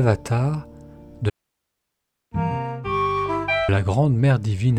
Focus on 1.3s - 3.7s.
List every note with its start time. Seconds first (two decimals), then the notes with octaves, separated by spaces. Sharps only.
2.34 G2 E3 A#3 A#5
2.51 C3
2.85 G1 G4 C#6
3.28 E4
3.48 E5 G5